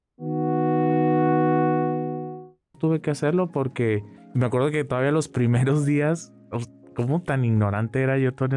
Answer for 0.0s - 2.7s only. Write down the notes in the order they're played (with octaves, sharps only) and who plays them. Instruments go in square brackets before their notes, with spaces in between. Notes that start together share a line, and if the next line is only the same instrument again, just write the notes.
[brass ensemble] D#3 B3 F#4